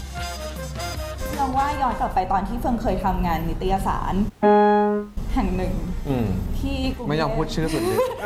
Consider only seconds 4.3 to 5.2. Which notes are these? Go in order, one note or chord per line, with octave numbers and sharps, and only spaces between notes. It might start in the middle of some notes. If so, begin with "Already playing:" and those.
G#3 G#5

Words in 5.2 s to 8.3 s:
แห่งหนึ่งอืมที่กรุงเทพไม่ยอมพูดชื่อสุดเลย